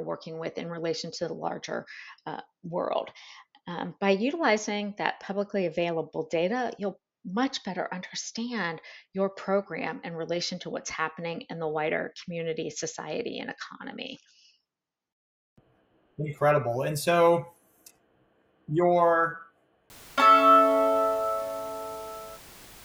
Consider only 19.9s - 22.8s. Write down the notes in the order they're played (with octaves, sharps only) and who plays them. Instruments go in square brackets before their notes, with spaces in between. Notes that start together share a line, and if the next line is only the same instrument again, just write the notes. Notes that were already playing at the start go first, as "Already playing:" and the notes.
[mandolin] C#4 A4 E5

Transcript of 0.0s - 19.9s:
working with in relation to the larger uh, world. Um, by utilizing that publicly available data, you'll much better understand your program in relation to what's happening in the wider community, society, and economy. Incredible. And so you're